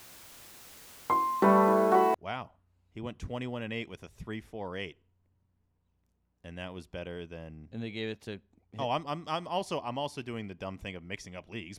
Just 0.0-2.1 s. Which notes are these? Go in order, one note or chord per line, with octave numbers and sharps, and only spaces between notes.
C6
G3 A3 A4 B4
E4
F#4 B5